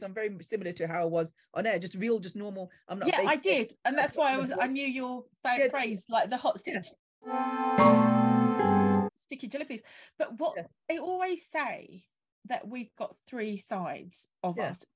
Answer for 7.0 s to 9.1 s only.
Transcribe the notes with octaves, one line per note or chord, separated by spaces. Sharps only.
B3 C4 A4
B2 A3 D5 A#5 C#6
G2 G#4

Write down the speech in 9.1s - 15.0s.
sticky jalebis. But what yeah. they always say that we've got three sides of us.